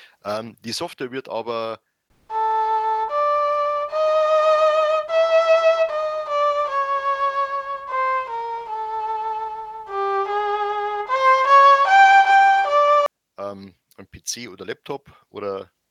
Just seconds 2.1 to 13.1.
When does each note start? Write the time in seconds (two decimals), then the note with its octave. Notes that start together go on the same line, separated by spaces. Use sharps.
2.32 A4
3.11 D5
3.90 D#5
5.10 E5
5.90 D#5
6.29 D5
6.70 C#5
7.89 C5
8.30 A#4
8.70 A4
9.89 G4
10.28 G#4
11.08 C5
11.47 C#5
11.87 G5
12.27 G5
12.67 D5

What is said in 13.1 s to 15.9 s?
ähm, ein PC oder Laptop oder